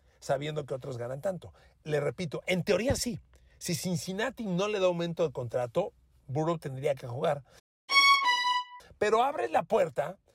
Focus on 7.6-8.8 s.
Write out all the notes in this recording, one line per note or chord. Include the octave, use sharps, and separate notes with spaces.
C#6
B5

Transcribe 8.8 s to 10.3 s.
Pero abre la puerta